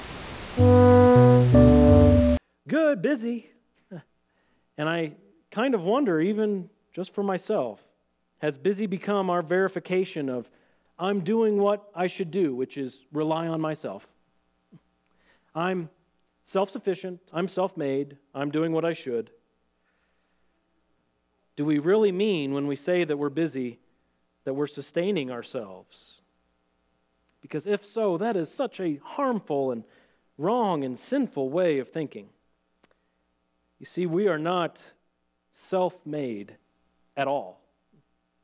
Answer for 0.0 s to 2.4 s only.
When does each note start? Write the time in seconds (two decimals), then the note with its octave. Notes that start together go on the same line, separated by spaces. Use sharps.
0.59 G2 B3
1.15 B2
1.53 D2 D3 B3 D5
1.88 F#2